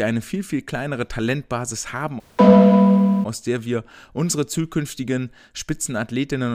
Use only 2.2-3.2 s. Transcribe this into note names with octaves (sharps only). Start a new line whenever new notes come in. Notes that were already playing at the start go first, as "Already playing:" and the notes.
G3 G#3 A#3 B4 B5